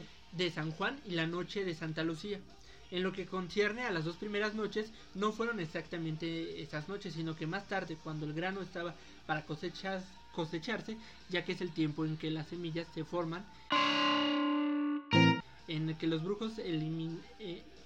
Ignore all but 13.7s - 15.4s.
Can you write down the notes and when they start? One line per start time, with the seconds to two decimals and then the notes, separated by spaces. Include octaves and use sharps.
13.72 D4 C#5 C6
15.13 A2 E3 C4 A#4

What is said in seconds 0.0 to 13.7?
de San Juan y la noche de Santa Lucía. En lo que concierne a las dos primeras noches, no fueron exactamente esas noches, sino que más tarde, cuando el grano estaba para cosechas- cosecharse, ya que es el tiempo en que las semillas se forman,